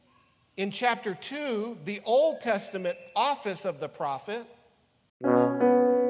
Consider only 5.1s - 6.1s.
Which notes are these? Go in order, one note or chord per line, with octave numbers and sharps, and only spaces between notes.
B2 C#4
B3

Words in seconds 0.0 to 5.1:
in chapter 2 the Old Testament office of the prophet,